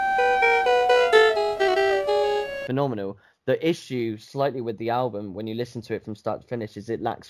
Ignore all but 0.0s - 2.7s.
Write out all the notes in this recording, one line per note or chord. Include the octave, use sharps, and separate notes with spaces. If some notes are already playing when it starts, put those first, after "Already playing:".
Already playing: G5
B4
A#4
B4 F#5
B4
F5
A4
E5
G#4
G4 E5
F#4
G4
D5
G#4
C#5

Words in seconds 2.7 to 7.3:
phenomenal. The issue slightly with the album when you listen to it from start to finish is it lacks